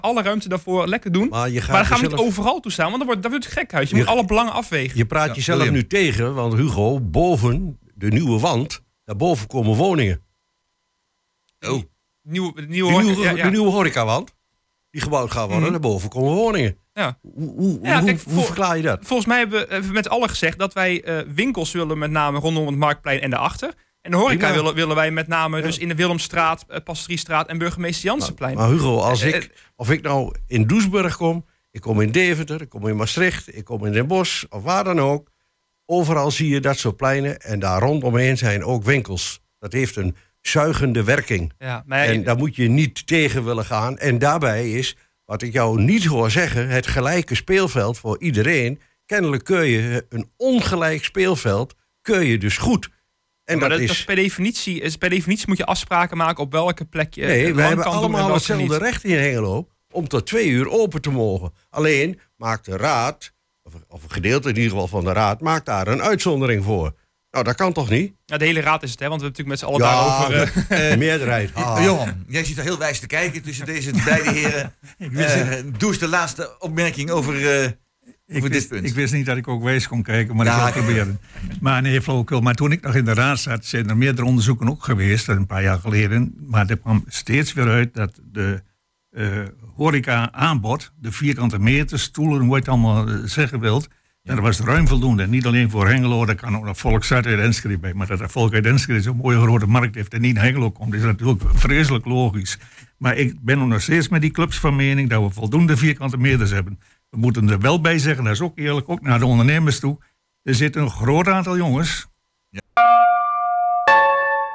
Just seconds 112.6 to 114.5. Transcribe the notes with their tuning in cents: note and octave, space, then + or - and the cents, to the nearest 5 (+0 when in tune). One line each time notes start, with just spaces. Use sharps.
F5 +30 D6 +10
C#5 +0 A5 +0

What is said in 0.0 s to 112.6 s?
Alle ruimte daarvoor lekker doen. Maar, je gaat dan gaan we niet overal toe staan, want dan wordt, dat wordt het gekhuis. Je Je- moet alle belangen afwegen. Je praat Ja, jezelf William. nu tegen, want Hugo, boven de nieuwe wand, daarboven komen woningen. Oh, Nieuwe, De nieuwe, nieuwe, ja, ja. de nieuwe horecawand, die gebouwd gaat worden, Mhm. daarboven komen woningen. Ja. Hoe, hoe, Ja, hoe, kijk, hoe voor- verklaar je dat? Volgens mij hebben we hebben met allen gezegd dat wij eh, winkels willen met name rondom het Marktplein en daarachter. En de horeca willen, willen wij met name dus in de Willemstraat, eh, Pastoriestraat en Burgemeester Jansenplein. Maar Hugo, als Eh, ik, of ik nou in Doesburg kom, ik kom in Deventer, ik kom in Maastricht, ik kom in Den Bosch, of waar dan ook. Overal zie je dat soort pleinen en daar rondomheen zijn ook winkels. Dat heeft een zuigende werking. ja, maar En daar moet je niet tegen willen gaan. En daarbij is, wat ik jou niet hoor zeggen, het gelijke speelveld voor iedereen. Kennelijk kun je een ongelijk speelveld, kun je dus goed. En maar dat, dat, dat is. per definitie, is, per definitie moet je afspraken maken op welke plek je Nee, lang wij hebben allemaal hetzelfde niet. recht in Hengelo om tot twee uur open te mogen. Alleen maakt de raad, of, of een gedeelte in ieder geval van de raad, maakt daar een uitzondering voor. Nou, dat kan toch niet? Ja, de hele raad is het, hè? Want we hebben natuurlijk met z'n allen daarover... eh, de meerderheid. Ah. Johan, jij zit er heel wijs te kijken tussen deze beide heren. Eh doe eens de laatste opmerking over, eh, Ik dit wist, punt. ik wist niet dat ik ook wijs kon kijken, maar Ja, ik kijk. proberen. Maar nee, flauwekul. Maar toen ik nog in de raad zat, zijn er meerdere onderzoeken ook geweest, een paar jaar geleden. Maar er kwam steeds weer uit dat de eh horeca-aanbod, de vierkante meter, stoelen, hoe je het allemaal eh, zeggen wilt, dat was ruim voldoende. Niet alleen voor Hengelo, daar kan ook nog Volksstad uit Enschede bij. Maar dat er Volk uit Enschede zo'n mooie grote markt heeft en niet naar Hengelo komt, is natuurlijk vreselijk logisch. Maar ik ben nog steeds met die clubs van mening dat we voldoende vierkante meters hebben. We moeten er wel bij zeggen, dat is ook eerlijk, ook naar de ondernemers toe. Er zit een groot aantal jongens, Ja.